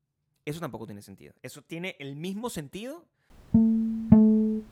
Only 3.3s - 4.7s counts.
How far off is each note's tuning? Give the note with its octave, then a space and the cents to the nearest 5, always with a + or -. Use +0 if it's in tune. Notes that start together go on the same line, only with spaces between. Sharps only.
A3 +30
A3 -25